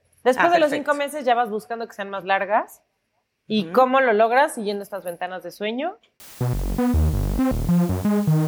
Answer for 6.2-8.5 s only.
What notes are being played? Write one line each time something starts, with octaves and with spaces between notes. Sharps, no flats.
B2
F#1
B3
D#2
G1
C4
D#1
F3
F#2
G#3
D#3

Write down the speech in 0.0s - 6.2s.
Después Ah, de los perfecto. cinco meses ya vas buscando que sean más largas. ¿Y Ujú. cómo lo logras? Siguiendo estas ventanas de sueño.